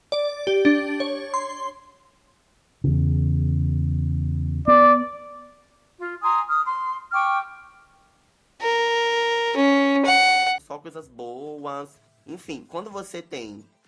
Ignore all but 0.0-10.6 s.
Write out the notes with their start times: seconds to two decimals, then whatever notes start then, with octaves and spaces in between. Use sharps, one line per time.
0.12 D5
0.47 G4
0.65 D4
1.00 C#5
1.34 C6
2.84 E2 C#3
4.68 B3 D5
5.98 F4
6.22 G#5 A#5 C6 D#6
6.49 D#6 F6
6.65 C6
7.12 G5 C#6 D6 F6
8.62 A#4
9.57 C#4
10.06 F#5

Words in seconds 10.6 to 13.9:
só coisas boas. Enfim, quando você tem